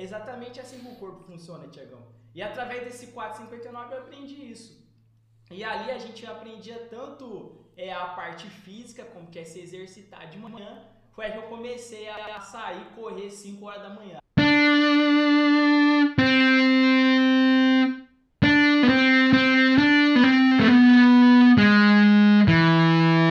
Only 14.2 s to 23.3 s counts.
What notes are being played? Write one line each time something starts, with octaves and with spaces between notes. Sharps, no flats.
D4
C4
D4
B3
C4
C4
D4
B3
C4
A3
B3
G#3
E3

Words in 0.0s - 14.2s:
É exatamente assim que o corpo funciona, Tiagão. E através desse 459 eu aprendi isso. E ali a gente aprendia tanto é, a parte física, como que é se exercitar de manhã. Foi aí que eu comecei a sair, correr 5 horas da manhã.